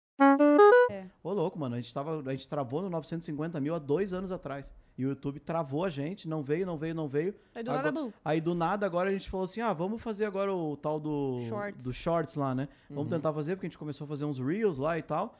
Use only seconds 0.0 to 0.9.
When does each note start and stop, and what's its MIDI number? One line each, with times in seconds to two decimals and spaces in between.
0.20 0.33 61
0.40 0.56 62
0.58 0.67 68
0.72 0.84 71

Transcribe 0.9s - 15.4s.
É. Ô, louco, mano. A gente, tava, a gente travou no 950 mil há dois anos atrás. E o YouTube travou a gente, não veio, não veio, não veio. Aí do agora, nada, aí do nada, agora a gente falou assim: ah, vamos fazer agora o tal do Shorts. do shorts lá, né? Uhum. Vamos tentar fazer, porque a gente começou a fazer uns reels lá e tal.